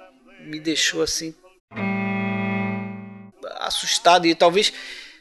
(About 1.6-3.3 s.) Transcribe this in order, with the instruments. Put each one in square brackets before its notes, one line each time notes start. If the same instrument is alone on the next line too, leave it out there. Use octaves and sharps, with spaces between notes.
[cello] A2 G3